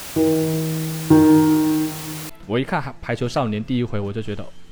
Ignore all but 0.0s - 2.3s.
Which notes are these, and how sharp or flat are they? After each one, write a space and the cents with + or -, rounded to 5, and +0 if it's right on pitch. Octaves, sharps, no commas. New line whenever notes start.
D#3 +40
D#3 +0